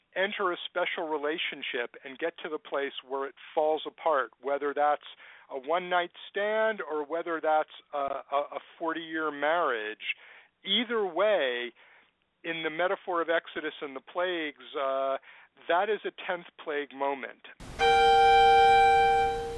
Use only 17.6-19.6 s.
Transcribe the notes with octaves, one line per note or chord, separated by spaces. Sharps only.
A#4 G5